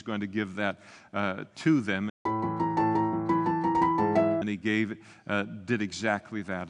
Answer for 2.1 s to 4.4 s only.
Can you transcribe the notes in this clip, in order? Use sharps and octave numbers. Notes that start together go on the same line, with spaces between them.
A2 B5
E3 B5
E3 A#5
A2 A5
A2 A#5
E3
E3 B5
E3 A5
E3 A#5
A#5
E3 B5
G#2 A5
E3 E5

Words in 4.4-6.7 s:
And he gave, uh, did exactly that.